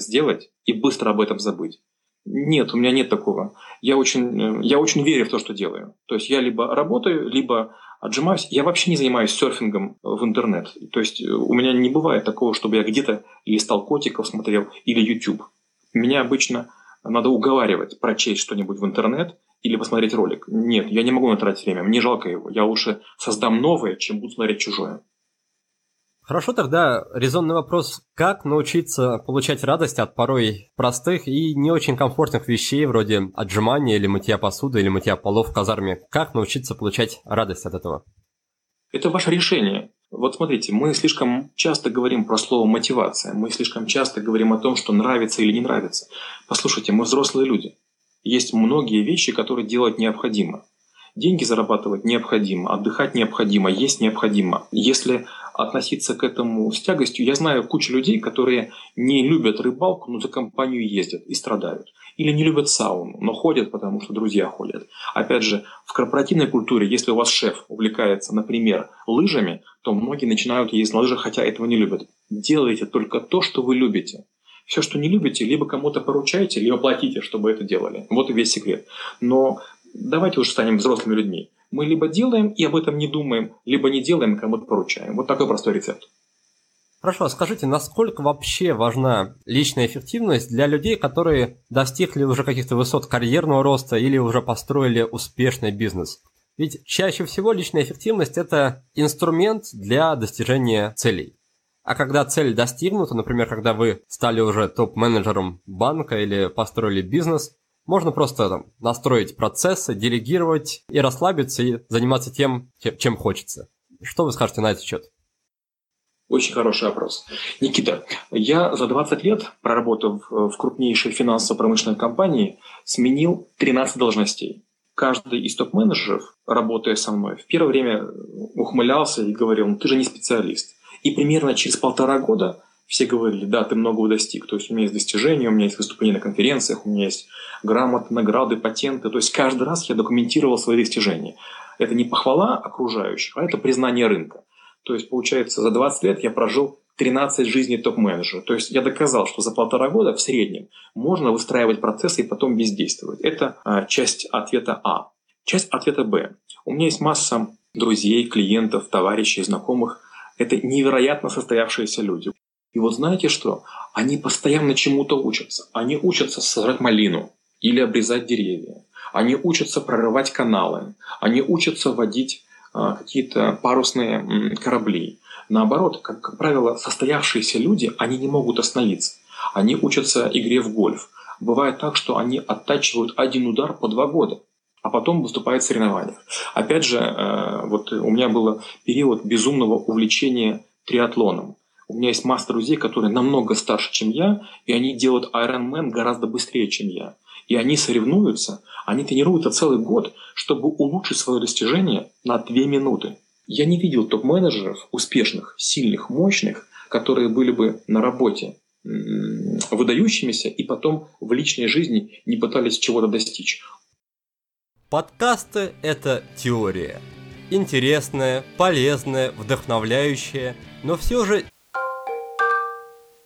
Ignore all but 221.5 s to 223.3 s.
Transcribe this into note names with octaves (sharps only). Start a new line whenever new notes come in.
C5 G5 C6 F6
A#4 G5
A#4 G5 D6 G6
D6 G6